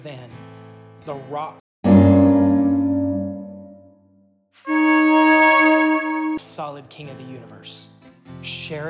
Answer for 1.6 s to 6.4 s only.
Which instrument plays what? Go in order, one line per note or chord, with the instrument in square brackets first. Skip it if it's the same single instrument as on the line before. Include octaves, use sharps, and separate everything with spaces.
[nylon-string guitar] G2 A#3 C#4 D4 F4
[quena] D#4 [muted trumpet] C#5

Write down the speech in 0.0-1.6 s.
than the rock